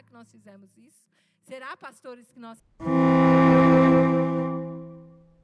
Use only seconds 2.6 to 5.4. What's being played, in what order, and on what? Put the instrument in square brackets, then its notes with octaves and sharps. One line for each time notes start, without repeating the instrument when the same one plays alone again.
[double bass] E3 C4